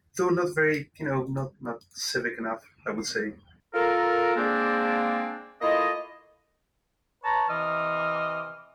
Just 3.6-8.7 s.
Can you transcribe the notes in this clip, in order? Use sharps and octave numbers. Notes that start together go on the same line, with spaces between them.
F4 A4 A#4
G#3 A#3 C4 D4
A3 A#3 E4 F4 D#5
B4 C#5 A5 A#5
C3 E3 D#5 D6 F6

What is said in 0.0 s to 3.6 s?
Though not very, you know, not not civic enough, I would say,